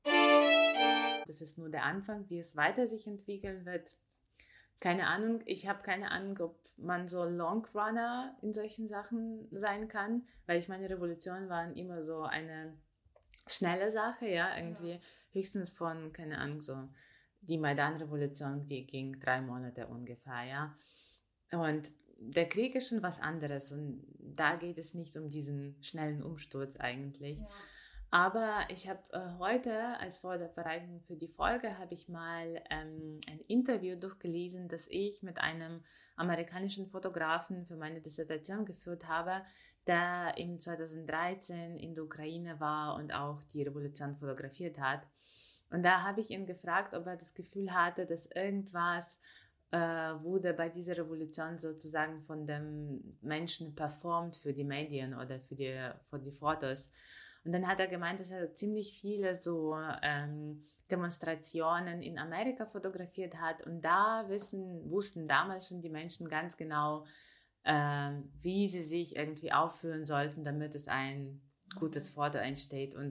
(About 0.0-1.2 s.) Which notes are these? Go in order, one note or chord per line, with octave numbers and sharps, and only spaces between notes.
D4 F4 A4 D5
E5
A#3 D4 A4 G5